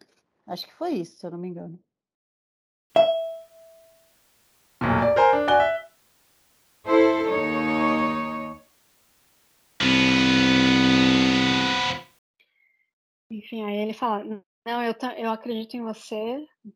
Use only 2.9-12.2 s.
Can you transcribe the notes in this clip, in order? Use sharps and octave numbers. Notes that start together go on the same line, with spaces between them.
E5
F1 B1 E2 A#2
D5
A#4 C5 G#5 A#5
D4
F#4 D5 G#5 F#6 G7
E5
E4 A4 C5
D#2 D#4 C#5
C2 F3 B3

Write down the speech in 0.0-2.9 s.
Acho que foi isso, se eu não me engano.